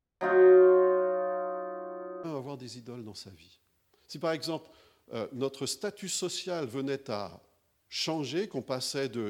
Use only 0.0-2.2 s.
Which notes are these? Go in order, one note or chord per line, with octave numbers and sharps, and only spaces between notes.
F#3 D#4 F4 F#4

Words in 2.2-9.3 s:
même avoir des idoles dans sa vie. Si par exemple notre statut social venait à changer, qu'on passait de,